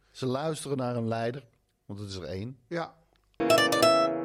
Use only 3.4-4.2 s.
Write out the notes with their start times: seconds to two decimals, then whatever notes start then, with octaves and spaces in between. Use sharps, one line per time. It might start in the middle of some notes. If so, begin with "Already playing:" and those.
Already playing: E2 C#3 E3 A#3 C#4
3.50 E5
3.58 D5
3.72 D5
3.82 E5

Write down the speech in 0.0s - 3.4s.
Ze luisteren naar een leider. Want het is er één, Ja.